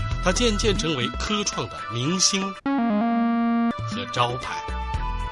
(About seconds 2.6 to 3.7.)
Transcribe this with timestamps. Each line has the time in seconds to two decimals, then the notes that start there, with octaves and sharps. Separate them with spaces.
2.66 C#4
2.78 A#3
2.90 G#3
3.01 A#3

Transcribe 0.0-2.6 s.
他渐渐成为科创的明星